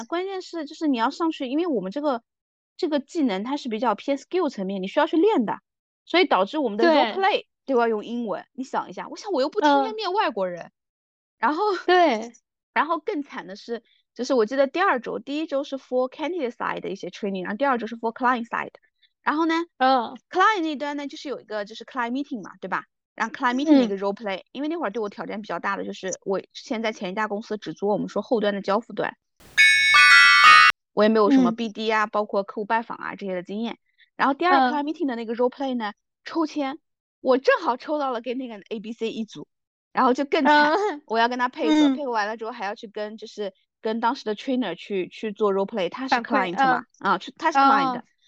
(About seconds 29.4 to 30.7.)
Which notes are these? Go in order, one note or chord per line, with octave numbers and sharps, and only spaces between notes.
G#6 A6 C#7 D#7
D6 F#6 B6 D#7
F6 G#6 B6
D#6 E6 F#6 A#6 C#7 D#7